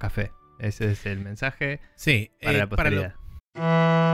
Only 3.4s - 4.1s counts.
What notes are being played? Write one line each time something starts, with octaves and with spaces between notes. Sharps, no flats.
E3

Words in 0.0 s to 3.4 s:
café. Ese es el mensaje Sí, para eh, la para, lo- posteridad.